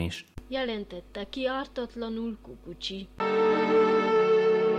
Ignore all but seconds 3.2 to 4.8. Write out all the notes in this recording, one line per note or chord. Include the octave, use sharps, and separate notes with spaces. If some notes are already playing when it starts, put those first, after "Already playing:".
Already playing: D3 G3 A#3 D#4 A4
D#3 F#3 A3